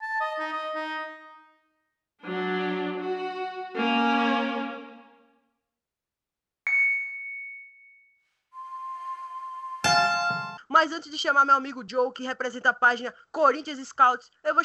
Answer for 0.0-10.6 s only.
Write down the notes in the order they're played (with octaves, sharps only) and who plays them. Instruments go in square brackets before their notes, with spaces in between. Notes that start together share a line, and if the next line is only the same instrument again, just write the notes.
[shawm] A5
D#5
D#4
D#5
D#4
[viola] F#3 D4
F#4
A#3 C#4
[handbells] C#7
[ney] C6
[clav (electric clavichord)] F5 G#5 [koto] A5 [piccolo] F6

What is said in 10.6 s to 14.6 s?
Mas antes de chamar meu amigo Joe, que representa a página Corinthians Scouts, eu vou